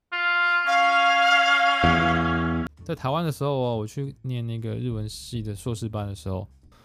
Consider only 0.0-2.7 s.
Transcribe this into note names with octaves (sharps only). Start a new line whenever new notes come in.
F4
C#4 F5
E2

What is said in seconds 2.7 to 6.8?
在台湾的时候哦，我去念那个日文系的硕士班的时候，